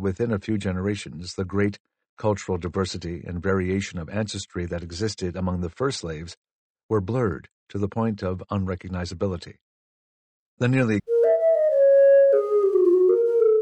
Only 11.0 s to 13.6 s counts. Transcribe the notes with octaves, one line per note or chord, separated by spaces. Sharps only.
A#4
E5
E5
D#5
C#5
G#4
G4
F#4
F4
F#4
A#4
A#4
A4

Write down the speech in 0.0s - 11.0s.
within a few generations the great cultural diversity and variation of ancestry that existed among the first slaves were blurred to the point of unrecognizability. The nearly